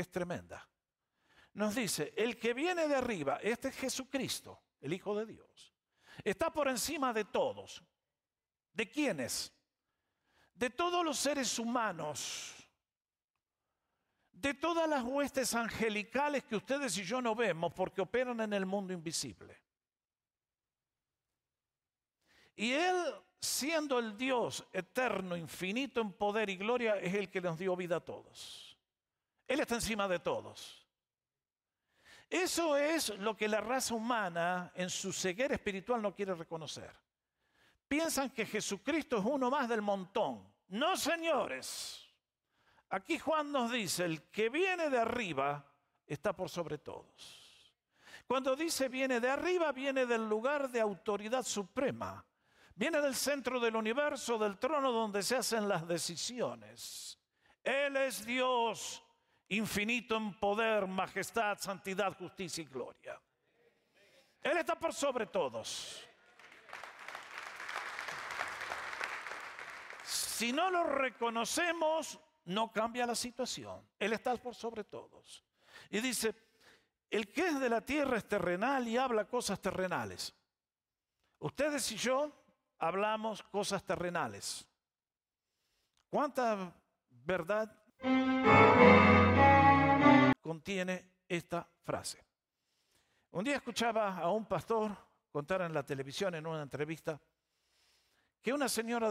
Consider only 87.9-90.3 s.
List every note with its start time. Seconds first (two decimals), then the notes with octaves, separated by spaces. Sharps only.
88.02 C4 C5
88.44 E2 G#2 C#3 G#3 A4
88.76 F#2 E3 G#3 B3 C5
89.34 D#3 C#4
89.99 C3 C#4 D4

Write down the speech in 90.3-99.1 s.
contiene esta frase? Un día escuchaba a un pastor contar en la televisión en una entrevista que una señora